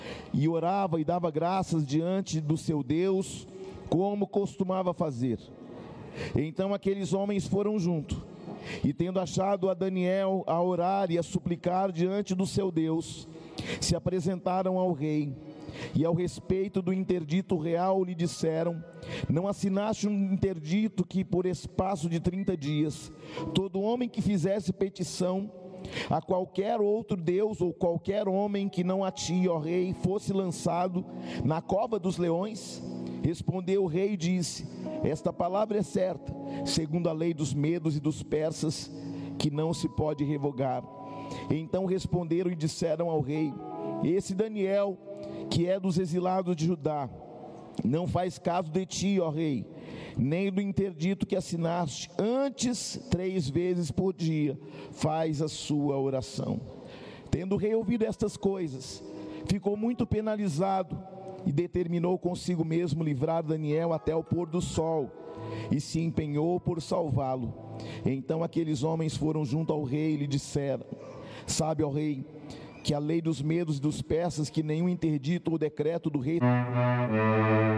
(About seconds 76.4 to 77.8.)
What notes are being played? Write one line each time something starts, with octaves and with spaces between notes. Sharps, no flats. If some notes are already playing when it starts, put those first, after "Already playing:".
Already playing: B2
B2
A2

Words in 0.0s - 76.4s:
e orava e dava graças diante do seu Deus, como costumava fazer. Então aqueles homens foram junto, e tendo achado a Daniel a orar e a suplicar diante do seu Deus, se apresentaram ao rei e ao respeito do interdito real lhe disseram: Não assinaste um interdito que por espaço de trinta dias todo homem que fizesse petição a qualquer outro Deus ou qualquer homem que não a ti, ó rei, fosse lançado na cova dos leões? Respondeu o rei e disse: Esta palavra é certa, segundo a lei dos medos e dos persas, que não se pode revogar. Então responderam e disseram ao rei: Esse Daniel que é dos exilados de Judá, não faz caso de ti, ó rei, nem do interdito que assinaste, antes, três vezes por dia, faz a sua oração. Tendo o rei ouvido estas coisas, ficou muito penalizado e determinou consigo mesmo livrar Daniel até o pôr do sol, e se empenhou por salvá-lo. Então aqueles homens foram junto ao rei e lhe disseram: Sabe, ó rei, que a lei dos medos e dos persas, que nenhum interdito ou decreto do rei